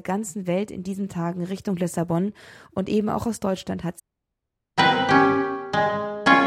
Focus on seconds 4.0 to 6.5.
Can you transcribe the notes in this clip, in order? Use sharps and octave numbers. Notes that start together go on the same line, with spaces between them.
B3 C4 A#4 B4
C#4 G4
G#3
C#4 F4 C#5